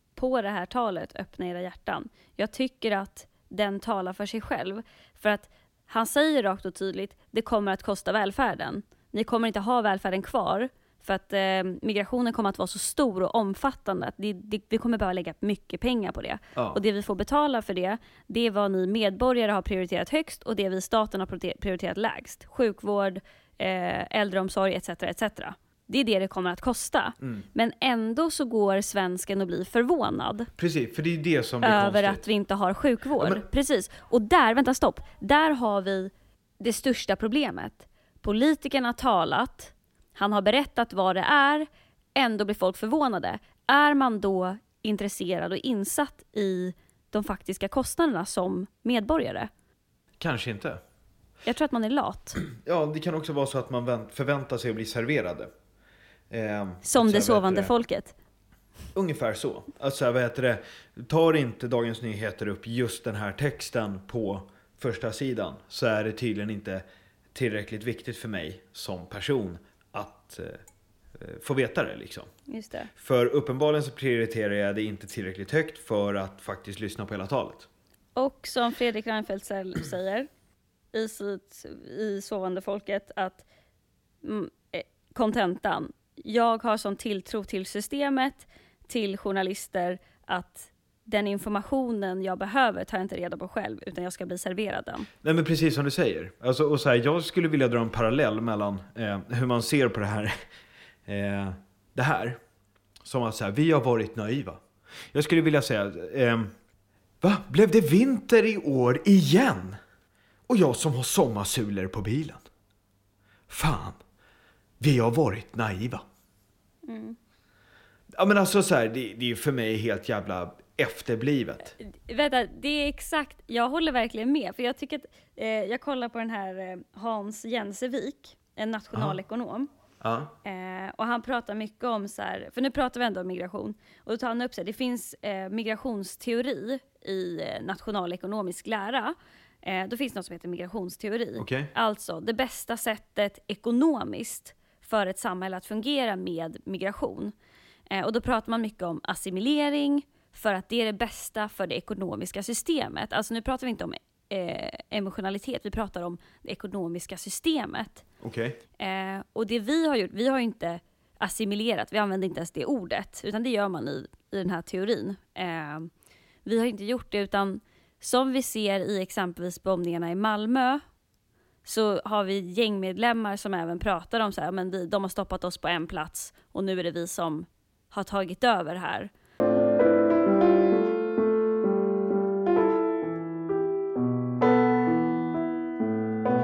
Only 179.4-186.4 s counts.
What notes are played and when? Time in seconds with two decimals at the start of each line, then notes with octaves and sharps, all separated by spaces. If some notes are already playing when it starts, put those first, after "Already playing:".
Already playing: A2 C4 D4 F4
179.57 D4
179.79 E4 B4
180.10 E4
180.26 G3
180.41 F4
180.72 A3
181.18 A3
181.64 G3
182.10 G3
182.46 F4
182.56 E4 A4
183.02 E3
183.49 G4
183.96 B2
184.41 B3 A4
184.87 E3
185.34 E4
185.80 A2
186.25 B2 B3